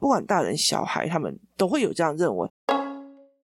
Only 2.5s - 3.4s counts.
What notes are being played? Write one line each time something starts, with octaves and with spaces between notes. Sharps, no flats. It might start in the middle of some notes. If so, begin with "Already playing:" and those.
C#4 C#5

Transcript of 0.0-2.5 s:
不管大人小孩，他们都会有这样认为。